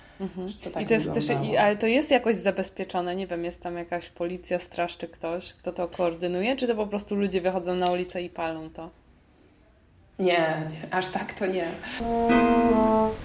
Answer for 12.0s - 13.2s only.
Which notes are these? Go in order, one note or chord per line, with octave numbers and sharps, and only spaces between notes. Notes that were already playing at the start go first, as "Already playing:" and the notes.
Already playing: A#3
B3 E4 G#4 C5
A3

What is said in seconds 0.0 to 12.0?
Mhm. To tak I to jest też, ale to jest jakoś zabezpieczone, nie wiem, jest tam jakaś policja, straż czy ktoś, kto to koordynuje, czy to po prostu ludzie wychodzą na ulicę i palą to? Nie, aż tak to nie.